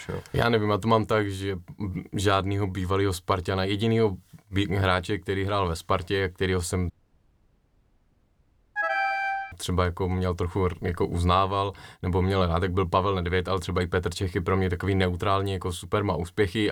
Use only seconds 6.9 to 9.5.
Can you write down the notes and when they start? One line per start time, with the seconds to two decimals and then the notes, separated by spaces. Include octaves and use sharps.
8.76 G#5
8.83 E5
8.89 G5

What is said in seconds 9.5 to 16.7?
třeba jako měl trochu jako uznával, nebo měl rád, tak byl Pavel Nedvěd, ale třeba i Petr Čech je pro mě takový neutrální, jako super, má úspěchy,